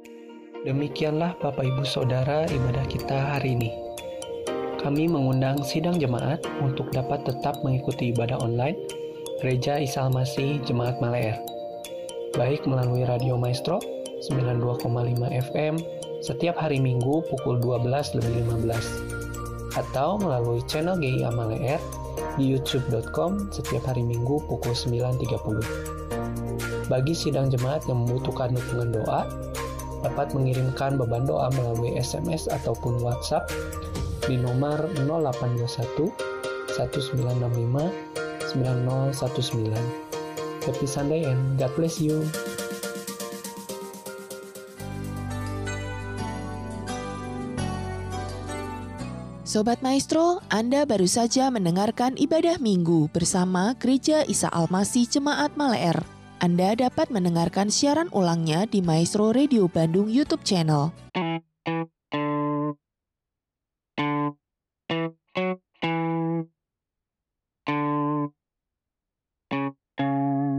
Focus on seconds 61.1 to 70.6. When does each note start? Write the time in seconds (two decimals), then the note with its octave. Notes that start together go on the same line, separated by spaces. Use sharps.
61.16 F#3
61.22 E3
61.67 E3
62.14 D3
63.99 D3
64.91 E3
65.37 F#3
65.84 E3
67.68 D3
69.53 C#3
69.99 C#3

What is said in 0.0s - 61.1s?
Demikianlah Bapak Ibu Saudara ibadah kita hari ini. Kami mengundang sidang jemaat untuk dapat tetap mengikuti ibadah online Gereja Isa Masih Jemaat Maleer. Baik melalui Radio Maestro 92,5 FM setiap hari Minggu pukul 12 lebih 15 atau melalui channel GIA Maleer di youtube.com setiap hari Minggu pukul 9.30. Bagi sidang jemaat yang membutuhkan dukungan doa, dapat mengirimkan beban doa melalui SMS ataupun WhatsApp di nomor 0821 1965 9019. Happy Sunday and God bless you. Sobat Maestro, Anda baru saja mendengarkan ibadah minggu bersama Gereja Isa Almasi Jemaat Maleer. Anda dapat mendengarkan siaran ulangnya di Maestro Radio Bandung YouTube channel.